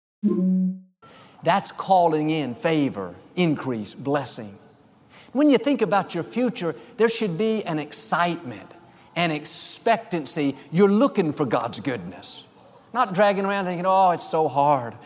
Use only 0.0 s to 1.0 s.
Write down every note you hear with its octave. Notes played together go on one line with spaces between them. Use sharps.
G#3
F4
F#3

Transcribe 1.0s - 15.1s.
That's calling in favor, increase, blessing. When you think about your future, there should be an excitement, an expectancy. You're looking for God's goodness. Not dragging around thinking, oh, it's so hard.